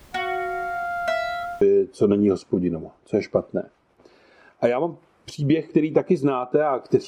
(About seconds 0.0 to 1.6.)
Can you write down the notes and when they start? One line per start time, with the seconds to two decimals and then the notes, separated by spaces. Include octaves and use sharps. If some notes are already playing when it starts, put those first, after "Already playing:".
0.14 F#4 F5
1.08 E5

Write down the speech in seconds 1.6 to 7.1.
je, co není hospodinovo, co je špatné. A já mám příběh, který taky znáte a který